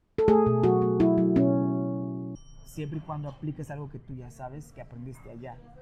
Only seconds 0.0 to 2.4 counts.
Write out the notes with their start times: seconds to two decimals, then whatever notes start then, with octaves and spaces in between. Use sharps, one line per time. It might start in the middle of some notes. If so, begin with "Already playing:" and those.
0.18 A4
0.28 A3 G#4
0.46 B2
0.64 F#3 F#4
0.82 A3
1.00 F#3 E4
1.18 F#3
1.36 B2 C#4